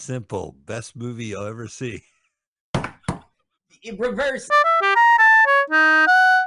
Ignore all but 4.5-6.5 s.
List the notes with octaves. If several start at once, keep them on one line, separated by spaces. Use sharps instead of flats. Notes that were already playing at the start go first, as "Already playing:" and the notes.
D5
E5
G4
A#5
A5
C#5
D#4
F#5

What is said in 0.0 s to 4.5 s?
simple. Best movie you'll ever see. Reverse